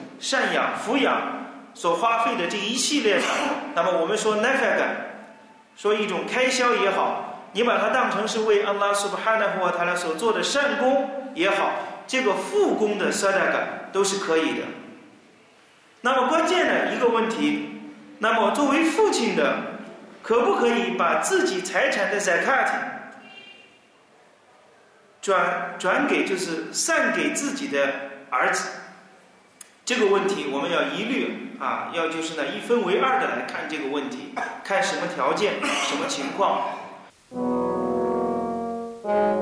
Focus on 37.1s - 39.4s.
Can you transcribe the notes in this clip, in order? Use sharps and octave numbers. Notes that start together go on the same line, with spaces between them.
E2 B2 F#3 B3
A#3
G#2 F#3 G#3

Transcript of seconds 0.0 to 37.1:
赡养、抚养所花费的这一系列的，那么我们说 nafaka，说一种开销也好，你把它当成是为安拉苏巴哈纳和他俩所做的善功也好，这个复工的 sadaka 都是可以的。那么关键的一个问题，那么作为父亲的。可不可以把自己财产的 zakat 转转给，就是散给自己的儿子？这个问题我们要一律啊，要就是呢一分为二的来看这个问题，看什么条件、什么情况。